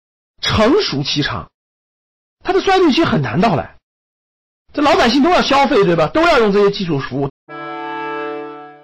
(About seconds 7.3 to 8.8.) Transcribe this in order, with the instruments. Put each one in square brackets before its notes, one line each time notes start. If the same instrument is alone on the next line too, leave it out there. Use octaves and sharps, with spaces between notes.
[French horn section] D3 [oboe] E4